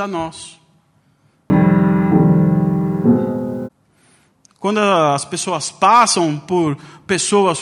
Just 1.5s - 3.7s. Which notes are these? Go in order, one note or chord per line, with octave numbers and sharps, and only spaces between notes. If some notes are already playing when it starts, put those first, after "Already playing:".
Already playing: F2 C3 D#3 G3
F2 C3 D#3 G3
B2 G#3 C4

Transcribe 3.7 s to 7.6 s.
Quando as pessoas passam por pessoas